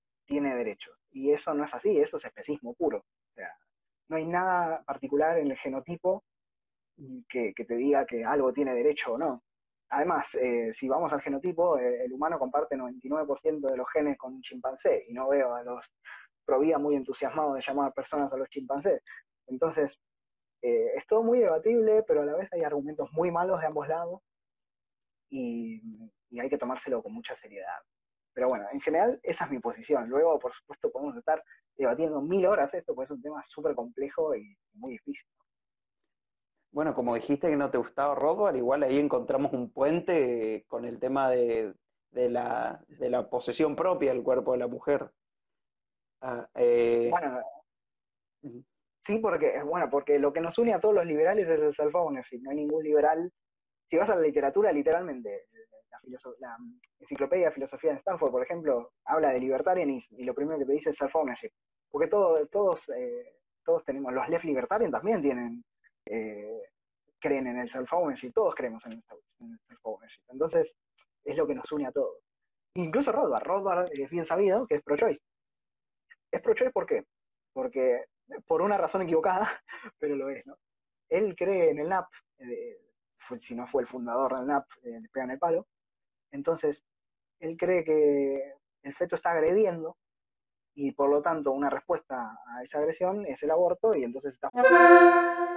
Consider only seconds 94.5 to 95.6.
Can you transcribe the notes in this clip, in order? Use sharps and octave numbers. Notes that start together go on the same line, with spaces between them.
B3
C5
F4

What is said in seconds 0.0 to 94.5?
tiene derechos. Y eso no es así, eso es especismo puro. O sea, no hay nada particular en el genotipo que, te diga que algo tiene derecho o no. Además, eh, si vamos al genotipo, eh, el humano comparte 99% de los genes con un chimpancé y no veo a los provida muy entusiasmados de llamar personas a los chimpancés. Entonces, eh, es todo muy debatible, pero a la vez hay argumentos muy malos de ambos lados y, y hay que tomárselo con mucha seriedad. Pero bueno, en general esa es mi posición. Luego, por supuesto, podemos estar debatiendo mil horas esto, porque es un tema súper complejo y muy difícil. Bueno, como dijiste que no te gustaba Rodwell, igual ahí encontramos un puente con el tema de, la, posesión propia del cuerpo de la mujer. Ah, eh, bueno, sí, porque, bueno, porque lo que nos une a todos los liberales es el self-ownership. No hay ningún liberal. Si vas a la literatura, literalmente, la, la, enciclopedia de filosofía de Stanford, por ejemplo, habla de libertarianismo y lo primero que te dice es self-ownership. Porque todos, eh, todos tenemos, los left libertarian también tienen eh, creen en el self-ownership, todos creemos en el self-ownership. Entonces, es lo que nos une a todos. Incluso Rothbard, Rothbard es bien sabido que es pro-choice. Es pro-choice ¿por qué? Porque, por una razón equivocada, pero lo es, ¿no? Él cree en el NAP, eh, si no fue el fundador del NAP, eh, le pegan el palo. Entonces, él cree que el feto está agrediendo y por lo tanto una respuesta a esa agresión es el aborto y entonces está